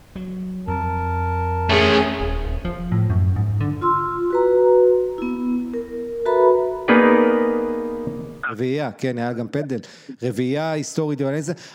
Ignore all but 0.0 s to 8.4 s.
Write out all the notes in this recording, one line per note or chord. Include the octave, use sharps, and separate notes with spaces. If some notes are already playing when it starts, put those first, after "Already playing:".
F#3
F2 A#4 A5
A3 C#4 G#4
D#1
D#1
F3
A2
F#2
G#2
D3
F4 C6 E6
F#4 B4 A#5
B3 E4
A#4
F#4 A4 B4 E5 A#5 B5
A#3 B3 D#4 G#4 B4 D5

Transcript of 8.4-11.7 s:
רביעייה, כן, היה גם פנדל. רביעייה היסטורית בוולנסיה,